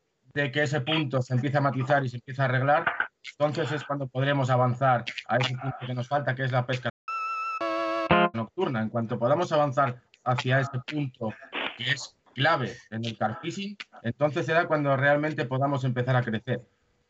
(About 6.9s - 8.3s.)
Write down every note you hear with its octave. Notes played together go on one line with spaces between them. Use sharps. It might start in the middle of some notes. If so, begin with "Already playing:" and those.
E6
E4 C#5
F3 G#3 F4